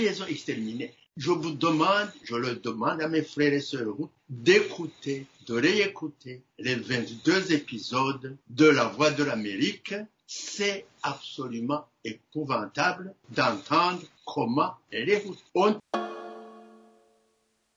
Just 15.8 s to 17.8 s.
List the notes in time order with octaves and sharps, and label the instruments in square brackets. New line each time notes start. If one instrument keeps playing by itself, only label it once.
[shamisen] A3 F4 C#5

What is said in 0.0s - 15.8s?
les ont exterminés. Je vous demande, je le demande à mes frères et sœurs d'écouter, de réécouter les 22 épisodes de La Voix de l'Amérique. C'est absolument épouvantable d'entendre comment les Hutus ont